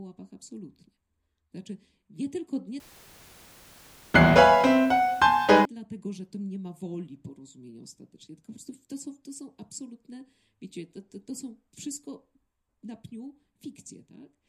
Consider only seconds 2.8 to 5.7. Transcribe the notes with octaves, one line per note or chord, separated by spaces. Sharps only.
D#1 A1 E2 E4 F#6 C7
B4 C#5 E5 F5 G#5 B5
C4 E5
F#5
G#5 A5 C6 G6
G3 G#3 D#4 G#4 B4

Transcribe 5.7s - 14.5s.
dlatego, że to nie ma woli porozumienia ostatecznie, tylko po prostu to są, to są absolutne, wiecie, to, to, to są wszystko na pniu fikcje, tak?